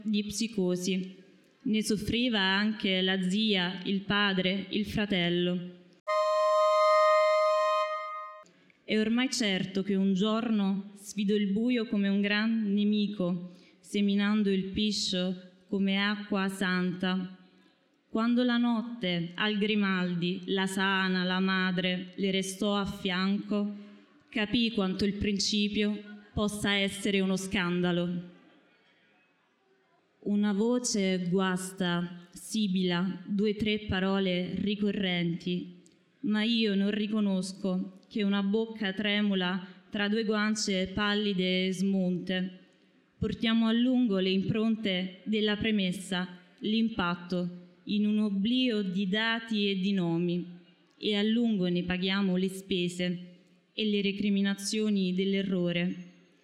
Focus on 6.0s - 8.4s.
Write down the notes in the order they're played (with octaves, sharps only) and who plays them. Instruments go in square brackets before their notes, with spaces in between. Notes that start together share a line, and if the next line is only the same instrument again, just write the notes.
[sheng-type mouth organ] D#5 C6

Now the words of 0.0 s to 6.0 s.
di psicosi. Ne soffriva anche la zia, il padre, il fratello.